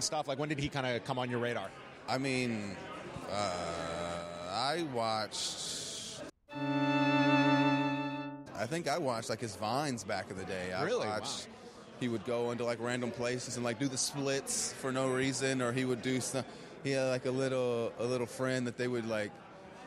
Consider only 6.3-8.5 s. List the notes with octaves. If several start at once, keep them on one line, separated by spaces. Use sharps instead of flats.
C#3 D4 A5 E6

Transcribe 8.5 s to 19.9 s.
I think I watched like his vines back in the day. I Really? watched. Wow. He would go into like random places and like do the splits for no reason, or he would do some. He had like a little a little friend that they would like.